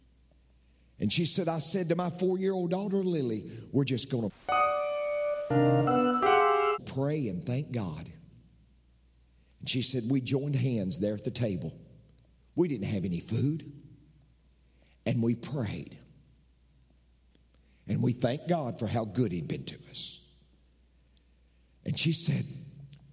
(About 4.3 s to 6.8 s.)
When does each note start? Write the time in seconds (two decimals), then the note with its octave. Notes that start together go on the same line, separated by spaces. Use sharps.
4.49 D5 F#5 D#6
5.50 C3 D#3 D4 A#4 F5
5.87 B3 F#5 E6
6.22 G4 G#4 F5 F#5 C6 E6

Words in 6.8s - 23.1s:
to pray and thank God. And she said, We joined hands there at the table. We didn't have any food. And we prayed. And we thanked God for how good He'd been to us. And she said,